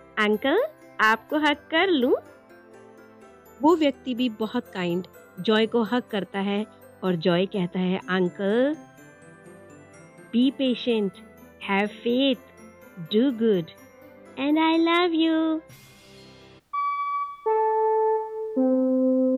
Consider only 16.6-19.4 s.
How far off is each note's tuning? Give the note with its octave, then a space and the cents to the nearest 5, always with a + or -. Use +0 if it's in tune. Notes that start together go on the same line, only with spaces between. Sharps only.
D6 -45
A4 -5
C4 -20